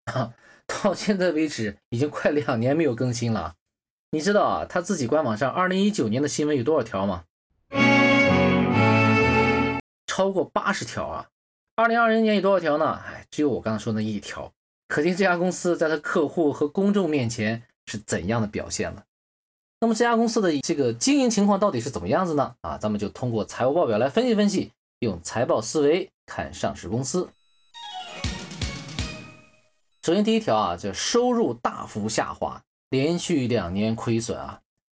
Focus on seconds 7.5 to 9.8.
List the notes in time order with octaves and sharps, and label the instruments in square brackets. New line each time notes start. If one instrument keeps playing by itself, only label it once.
[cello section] B2 A3 C#4 C#5
F#2 C#3 F#3 B3
A2 A3 C#4 A4
E2 B2 A3 C#4